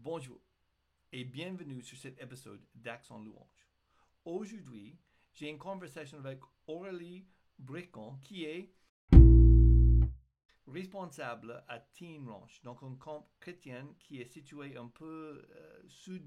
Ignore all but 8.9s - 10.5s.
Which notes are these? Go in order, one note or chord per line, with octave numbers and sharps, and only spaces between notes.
A#1 E4